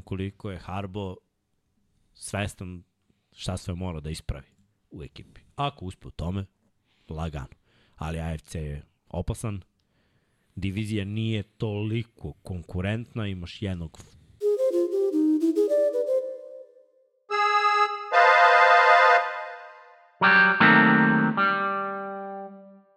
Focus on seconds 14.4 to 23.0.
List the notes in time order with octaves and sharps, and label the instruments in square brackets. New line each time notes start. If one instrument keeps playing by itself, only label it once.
[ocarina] G#4
C5
F4
G4
D#4
E4
G#4
D5
B4
C5
[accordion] G#4 E6
B4 C5 D#5 F5 A5
[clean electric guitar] F#3 G3 G4
D#3 F#3 G3 A3 A#3 C4
G3